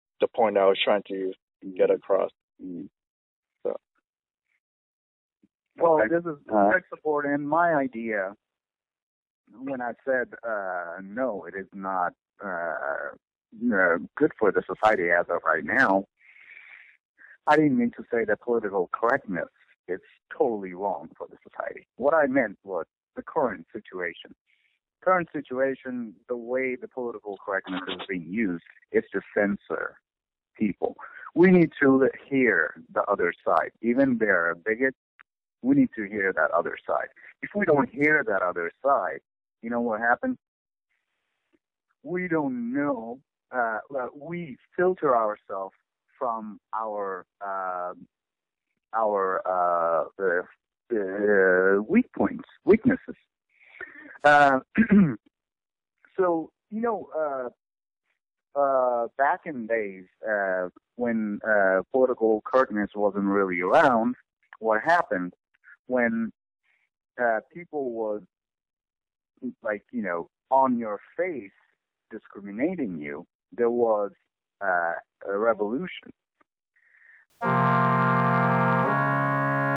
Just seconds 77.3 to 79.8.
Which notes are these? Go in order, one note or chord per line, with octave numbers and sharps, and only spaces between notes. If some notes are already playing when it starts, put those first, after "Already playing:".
C3 F3 A#3
C#3 G#3 C#4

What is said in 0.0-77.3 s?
the point I was trying to get across. Mm. Well, Okay. this is Uh, tech support, and my idea when I said uh, no, it is not uh, uh, good for the society as of right now. I didn't mean to say that political correctness is totally wrong for the society. What I meant was the current situation. Current situation, the way the political correctness is being used is to censor people. We need to hear the other side. Even they're a bigot, we need to hear that other side. If we don't hear that other side, you know what happens? We don't know. Uh, we filter ourselves from our uh, our uh, uh, uh, weak points, weaknesses. Uh, so you know, uh, uh, back in days uh, when uh, political correctness wasn't really around, what happened when uh, people was like you know on your face discriminating you, there was uh, a revolution.